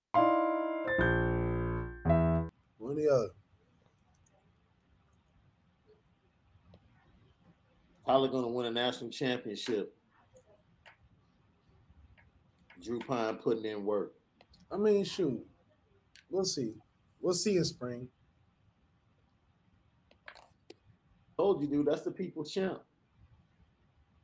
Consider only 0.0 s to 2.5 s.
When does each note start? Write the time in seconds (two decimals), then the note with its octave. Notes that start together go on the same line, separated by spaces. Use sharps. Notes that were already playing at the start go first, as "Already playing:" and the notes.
0.14 D#4 E4 D5 F5 C6
0.85 C5 A6
0.98 A#1 G6
2.05 E2 E5